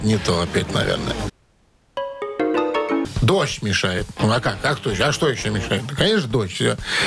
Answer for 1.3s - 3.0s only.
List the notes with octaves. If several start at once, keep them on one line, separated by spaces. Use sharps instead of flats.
C#5 B5
G#4
D#4 F#4 A#4 C5 F5
F4 B4 D5 A5 D#6
A4 D5 A#5 C#6 C#7
C#4 E4 A4 C#7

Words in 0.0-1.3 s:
не то опять, наверное.